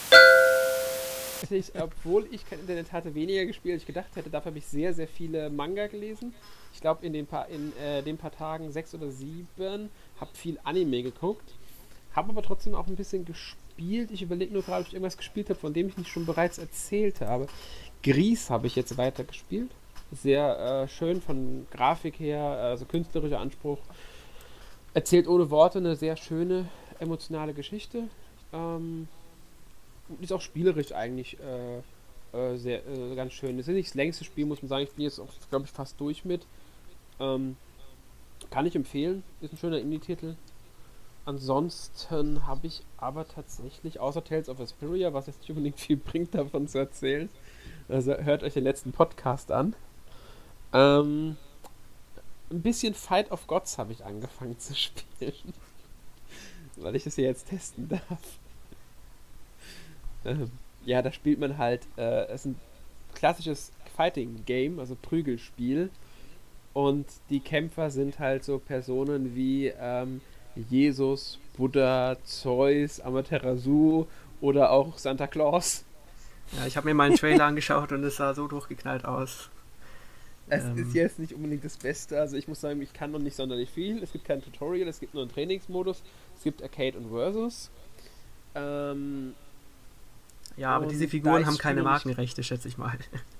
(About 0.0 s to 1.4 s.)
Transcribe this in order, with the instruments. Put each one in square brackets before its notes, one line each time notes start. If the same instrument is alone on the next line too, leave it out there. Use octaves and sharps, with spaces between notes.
[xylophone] C5 E5 F6 F#6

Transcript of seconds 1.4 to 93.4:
tatsächlich, obwohl ich kein Internet hatte, weniger gespielt, als ich gedacht hätte. Dafür habe ich sehr, sehr viele Manga gelesen. Ich glaube, in den paar, in äh, den paar Tagen sechs oder sieben, habe viel Anime geguckt. Habe aber trotzdem auch ein bisschen gespielt. Ich überlege nur gerade, ob ich irgendwas gespielt habe, von dem ich nicht schon bereits erzählt habe. Gries habe ich jetzt weiter gespielt. Sehr äh, schön von Grafik her, also künstlerischer Anspruch. Erzählt ohne Worte eine sehr schöne, emotionale Geschichte. Ähm, ist auch spielerisch eigentlich äh, äh, sehr äh, ganz schön. Es ist nicht das längste Spiel, muss man sagen. Ich bin jetzt glaube ich, fast durch mit. Ähm, kann ich empfehlen. Ist ein schöner Indie-Titel. Ansonsten habe ich aber tatsächlich, außer Tales of Asperia, was jetzt nicht unbedingt viel bringt, davon zu erzählen, also hört euch den letzten Podcast an. Ähm, ein bisschen Fight of Gods habe ich angefangen zu spielen. Weil ich das hier jetzt testen darf. Ähm, ja, da spielt man halt, äh, es ist ein klassisches Fighting-Game, also Prügelspiel. Und die Kämpfer sind halt so Personen wie ähm, Jesus, Buddha, Zeus, Amaterasu oder auch Santa Claus. Ja, ich habe mir mal einen Trailer angeschaut und es sah so durchgeknallt aus. Es Ähm. ist jetzt nicht unbedingt das Beste. Also ich muss sagen, ich kann noch nicht sonderlich viel. Es gibt kein Tutorial, es gibt nur einen Trainingsmodus. Es gibt Arcade und Versus. Ähm, Ja, aber diese Figuren haben keine Markenrechte, schätze ich mal.